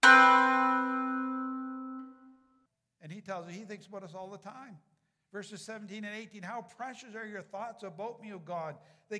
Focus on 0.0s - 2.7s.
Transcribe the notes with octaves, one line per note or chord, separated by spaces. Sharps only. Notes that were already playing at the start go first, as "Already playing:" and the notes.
C4 B4